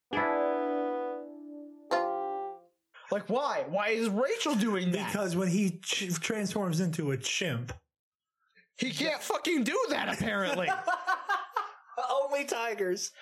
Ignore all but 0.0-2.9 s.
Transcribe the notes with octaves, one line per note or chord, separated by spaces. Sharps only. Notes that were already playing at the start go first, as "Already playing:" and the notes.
B3 D4 E4 G#4
F3 F4 G4